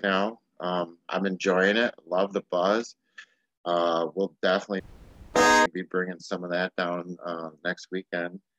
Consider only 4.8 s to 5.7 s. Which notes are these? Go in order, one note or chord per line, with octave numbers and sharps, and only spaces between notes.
B3 D#4 G#4 A#5 C6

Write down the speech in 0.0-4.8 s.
now. Um, I'm enjoying it. Love the buzz. Uh, we'll definitely